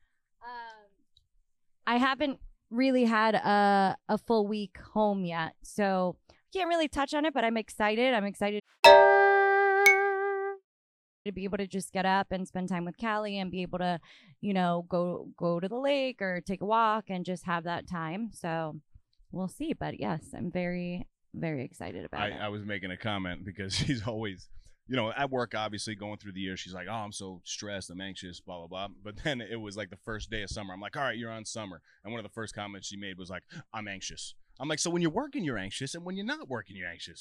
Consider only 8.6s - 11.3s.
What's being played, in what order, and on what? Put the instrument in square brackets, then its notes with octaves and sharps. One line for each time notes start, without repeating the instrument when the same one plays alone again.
[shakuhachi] G4 [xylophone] D5 E5 A#5
[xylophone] C#7